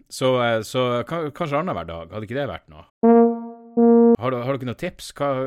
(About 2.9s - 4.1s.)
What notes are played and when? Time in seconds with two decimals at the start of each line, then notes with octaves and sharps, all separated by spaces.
3.03 A#3
3.77 A#3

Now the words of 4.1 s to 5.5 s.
Har, har dere noen tips? Hva,